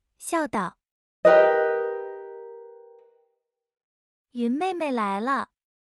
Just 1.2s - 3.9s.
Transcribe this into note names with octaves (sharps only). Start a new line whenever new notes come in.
G4 A#4 B4 D#5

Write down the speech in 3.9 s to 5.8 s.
云妹妹来了，